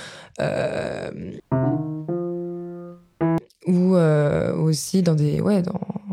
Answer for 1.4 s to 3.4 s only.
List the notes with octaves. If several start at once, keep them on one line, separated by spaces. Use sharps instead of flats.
C3
D3
D#3
F3
E3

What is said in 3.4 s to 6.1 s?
ou aussi dans des ouais dans